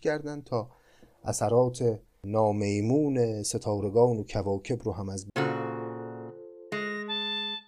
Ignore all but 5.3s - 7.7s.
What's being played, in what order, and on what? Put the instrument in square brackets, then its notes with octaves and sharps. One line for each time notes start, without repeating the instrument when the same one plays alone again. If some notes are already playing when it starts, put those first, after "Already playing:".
[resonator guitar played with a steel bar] A#2 C#3 F#4 [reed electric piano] F4 A4 C5
[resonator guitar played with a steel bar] G#3 [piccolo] A#6
[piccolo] A5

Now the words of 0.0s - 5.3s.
کردند تا اثرات نامیمون ستارگان و کواکب رو هم از